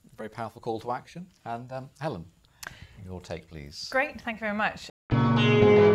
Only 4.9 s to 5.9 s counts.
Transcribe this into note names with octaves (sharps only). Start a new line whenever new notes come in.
A#2 C#3 F#3
G#3
G#2 B2 G#3
E3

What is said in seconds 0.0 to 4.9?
Very powerful call to action. And um, Helen. Your take, please. Great, thank you very much.